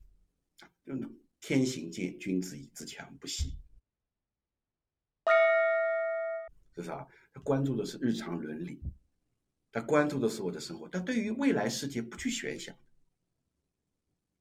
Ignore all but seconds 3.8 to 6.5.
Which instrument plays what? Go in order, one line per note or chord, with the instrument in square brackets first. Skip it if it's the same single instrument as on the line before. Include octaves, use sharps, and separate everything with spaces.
[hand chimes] E5 D#6 F6 A#6 C#7